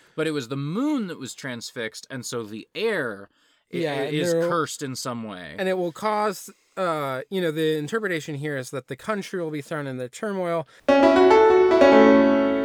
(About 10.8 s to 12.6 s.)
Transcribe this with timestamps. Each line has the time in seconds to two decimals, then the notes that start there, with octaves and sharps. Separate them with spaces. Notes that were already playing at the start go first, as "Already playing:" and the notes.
10.88 C#4
11.03 E4
11.16 F#4
11.30 A4
11.50 F#4
11.71 E4
11.81 C#4
11.92 A3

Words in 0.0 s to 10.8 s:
But it was the moon that was transfixed and so the heir Yeah, is cursed in some way. and it will cause uh you know the interpretation here is that the country will be thrown into turmoil